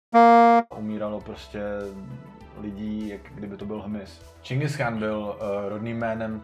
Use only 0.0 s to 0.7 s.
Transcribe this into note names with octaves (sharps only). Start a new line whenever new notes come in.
A#3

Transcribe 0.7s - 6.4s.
umíralo prostě lidí, jak kdyby to byl hmyz. Čingis Khan byl uh, rodným jménem